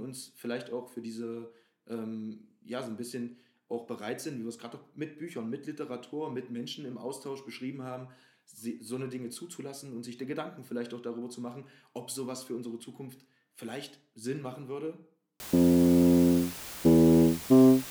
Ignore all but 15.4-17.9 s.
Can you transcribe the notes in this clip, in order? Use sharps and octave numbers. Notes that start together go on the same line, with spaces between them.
F2
E2
C3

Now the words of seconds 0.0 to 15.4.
uns vielleicht auch für diese, ähm, ja, so ein bisschen auch bereit sind, wie wir es gerade mit Büchern, mit Literatur, mit Menschen im Austausch beschrieben haben, so eine Dinge zuzulassen und sich der Gedanken vielleicht auch darüber zu machen, ob sowas für unsere Zukunft vielleicht Sinn machen würde.